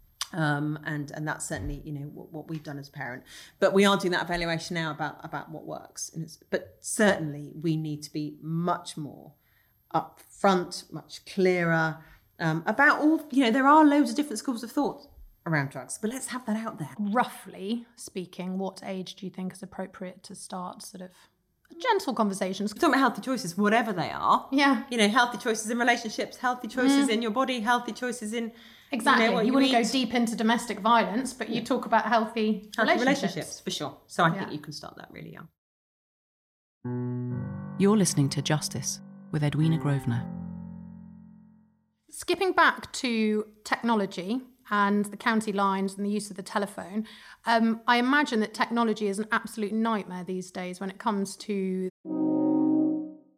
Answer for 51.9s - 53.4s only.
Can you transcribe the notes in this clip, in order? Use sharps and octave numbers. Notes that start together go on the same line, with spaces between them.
C#3 F#3 C4 C#4 D#4